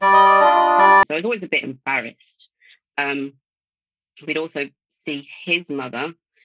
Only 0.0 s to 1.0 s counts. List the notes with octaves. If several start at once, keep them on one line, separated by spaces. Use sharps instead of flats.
G3 D5
D#5
D5
D4 F4 D#5
G3 D5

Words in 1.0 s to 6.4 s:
So I was always a bit embarrassed. Um, we'd also see his mother